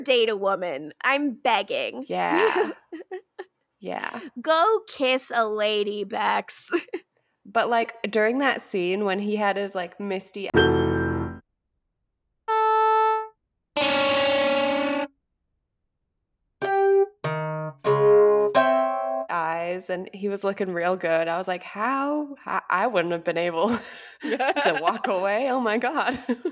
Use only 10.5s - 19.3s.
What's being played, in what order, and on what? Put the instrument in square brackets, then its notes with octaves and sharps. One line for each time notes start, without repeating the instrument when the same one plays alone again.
[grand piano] F1 E3 F#4 A4 G6 G7
[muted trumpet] A4
[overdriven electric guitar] C#4 D4
[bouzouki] G4 G5
D#3
C#3 G#3 F4
C4 C#5 E5 G5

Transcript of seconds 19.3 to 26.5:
eyes and he was looking real good, I was like, how? how I wouldn't have been able to walk away. Oh my god.